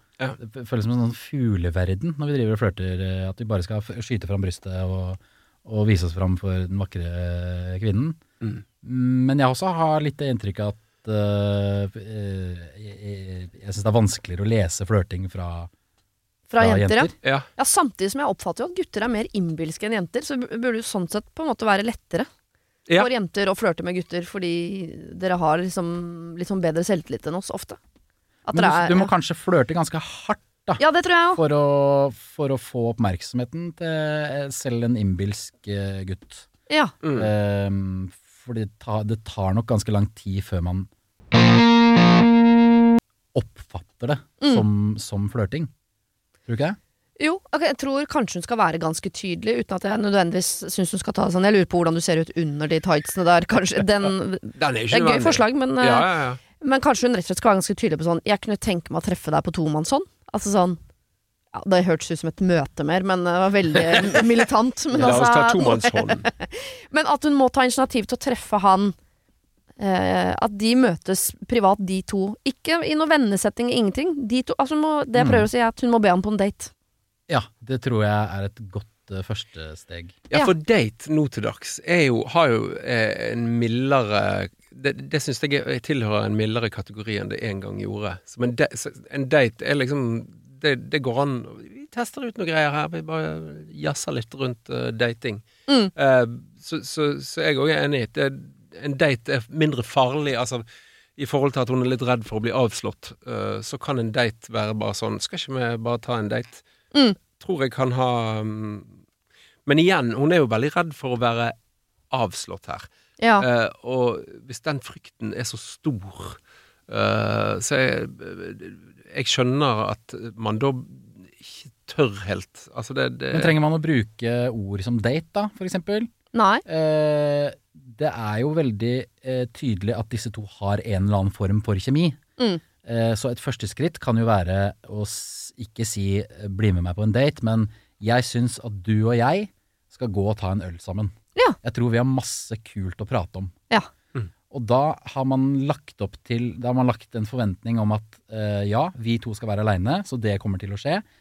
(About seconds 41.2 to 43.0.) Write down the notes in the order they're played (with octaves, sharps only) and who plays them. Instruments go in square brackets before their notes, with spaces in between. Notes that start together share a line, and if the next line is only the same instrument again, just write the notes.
[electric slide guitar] A#2 F3 A#3
F3